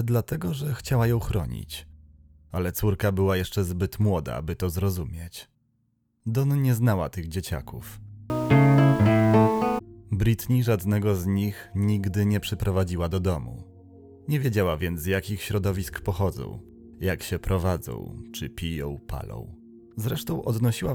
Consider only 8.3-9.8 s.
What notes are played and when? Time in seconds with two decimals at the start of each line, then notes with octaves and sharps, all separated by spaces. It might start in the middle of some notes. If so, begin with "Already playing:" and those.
Already playing: B2 D#4
8.50 C#3 A3
8.78 E4
9.00 G#2
9.05 A2 E4
9.34 A3
9.61 B3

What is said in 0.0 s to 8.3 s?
dlatego, że chciała ją chronić. Ale córka była jeszcze zbyt młoda, aby to zrozumieć. Don nie znała tych dzieciaków.